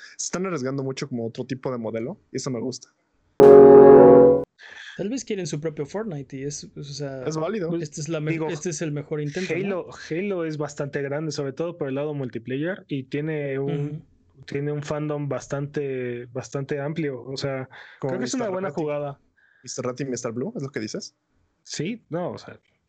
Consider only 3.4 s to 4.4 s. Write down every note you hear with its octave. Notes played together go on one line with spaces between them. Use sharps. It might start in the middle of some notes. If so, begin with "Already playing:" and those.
Already playing: D#2 C#3 F#3 G#4
B4